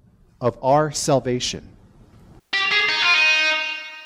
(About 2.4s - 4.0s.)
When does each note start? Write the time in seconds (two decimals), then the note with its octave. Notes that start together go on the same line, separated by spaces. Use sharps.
2.54 G4
2.72 G#4
2.89 D#4
3.02 F4
3.14 D#4